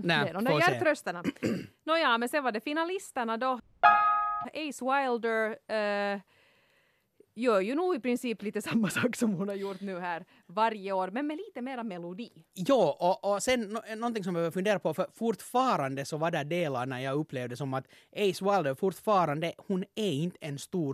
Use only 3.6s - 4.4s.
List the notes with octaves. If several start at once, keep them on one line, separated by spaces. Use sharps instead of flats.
F5 G#5 D#6